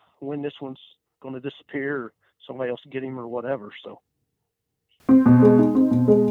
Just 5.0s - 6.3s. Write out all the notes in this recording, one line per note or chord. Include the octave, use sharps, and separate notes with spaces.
C4
B2
G#3
D#4
C4
B2
G#3